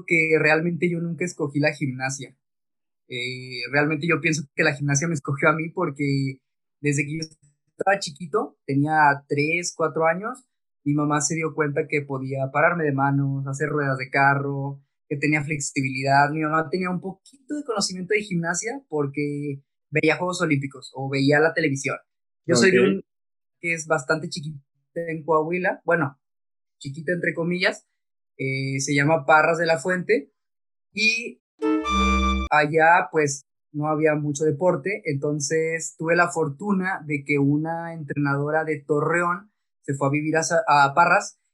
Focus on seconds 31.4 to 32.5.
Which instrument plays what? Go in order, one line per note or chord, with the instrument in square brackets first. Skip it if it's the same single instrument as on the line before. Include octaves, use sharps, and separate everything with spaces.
[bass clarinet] D#4 [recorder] A4
[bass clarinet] C2 [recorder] D6